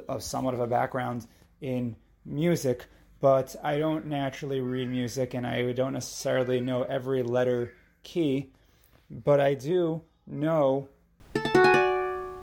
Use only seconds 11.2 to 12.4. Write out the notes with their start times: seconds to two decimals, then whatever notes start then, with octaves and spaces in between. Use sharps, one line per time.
11.35 A4
11.45 A5
11.55 F#4
11.64 G#5
11.74 D5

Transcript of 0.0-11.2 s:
a somewhat of a background in music, but I don't naturally read music, and I don't necessarily know every letter key. But I do know